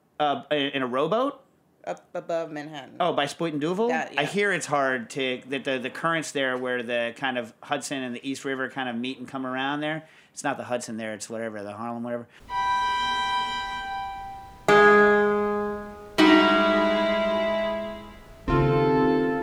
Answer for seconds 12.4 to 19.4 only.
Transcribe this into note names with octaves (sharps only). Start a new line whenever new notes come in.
G5 B5
G#3
G3 G#3 D#4 E4 F#4
D#2 C#3 C4 F4 A4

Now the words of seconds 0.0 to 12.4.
uh, in a rowboat. Up above Manhattan. Oh, by Spuyten Duyvil. That- I hear it's hard to that the the currents there, where the kind of Hudson and the East River kind of meet and come around there. It's not the Hudson there; it's whatever the Harlem, whatever.